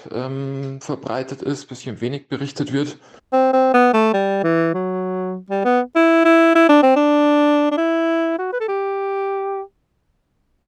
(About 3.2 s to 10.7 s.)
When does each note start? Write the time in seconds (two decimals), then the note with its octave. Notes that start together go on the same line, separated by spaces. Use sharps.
3.33 C4
3.53 C4
3.74 B3
3.94 A3
4.14 G3
4.44 E3
4.74 F#3
5.50 G3
5.65 B3
5.96 E4
6.25 E4
6.56 E4
6.69 D4
6.83 C4
6.96 D4
7.71 D4
7.77 E4
8.39 F#4
8.53 B4
8.60 A4
8.68 G4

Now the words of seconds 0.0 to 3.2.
ähm, verbreitet ist, ein bisschen wenig berichtet wird.